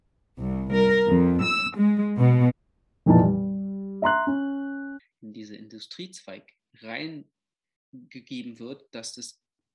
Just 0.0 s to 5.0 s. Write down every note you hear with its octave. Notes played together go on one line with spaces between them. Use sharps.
C2
A#4
F2
E6
G#3
B2
F1 F2 A#2 E3 D#4 A5
G3
E5 A#5 C6 F#6
C#4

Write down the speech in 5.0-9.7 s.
in diese Industriezweig reingegeben wird, dass das,